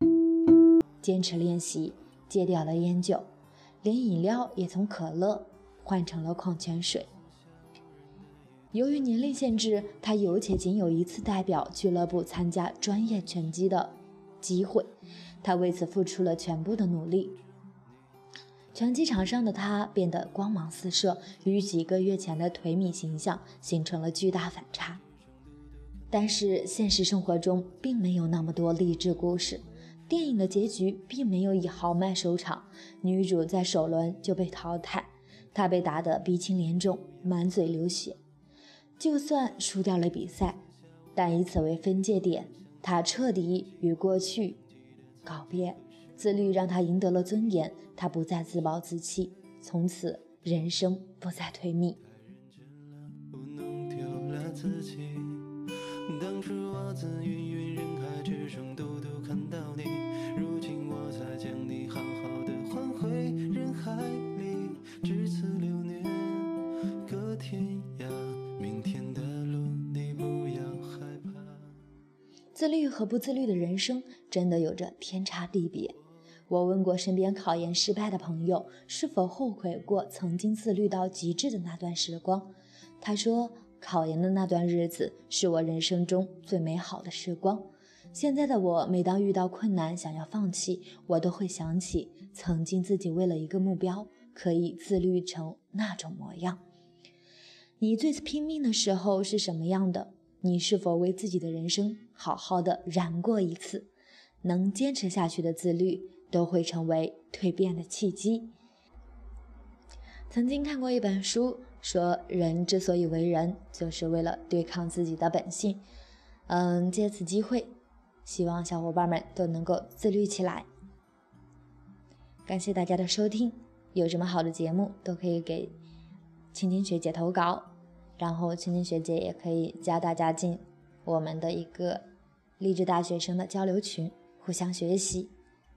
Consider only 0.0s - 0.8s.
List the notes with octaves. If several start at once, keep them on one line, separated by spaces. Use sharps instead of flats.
E4
E4